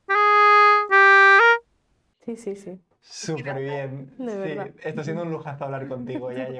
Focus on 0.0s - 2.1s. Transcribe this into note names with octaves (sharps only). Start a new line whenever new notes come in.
G4
G#4
G4
A#4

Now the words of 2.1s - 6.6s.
Sí, sí, sí. Súper bien. De sí, está siendo un lujazo hablar contigo, ya yo.